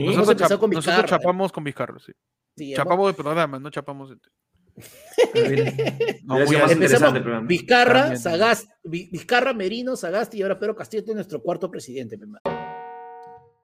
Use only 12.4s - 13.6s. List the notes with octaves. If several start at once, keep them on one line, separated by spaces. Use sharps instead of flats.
D#2 A#4 F#5 A#5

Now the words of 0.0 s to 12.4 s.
Hemos Nosotros, chap- con nosotros Vizcarra. chapamos con Vizcarra, sí. Chapamos de programa, no chapamos de... No, muy más. Empezamos. Vizcarra, Vizcarra, Merino, Sagasti y ahora Pedro Castillo es nuestro cuarto presidente.